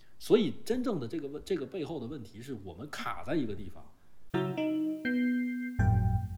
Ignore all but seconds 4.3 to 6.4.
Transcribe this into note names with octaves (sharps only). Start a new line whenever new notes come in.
C#3 F#3 E4 F#4 A#5 E6
D#4
B3 G6 C7
G1 F2 A2 F#3 G5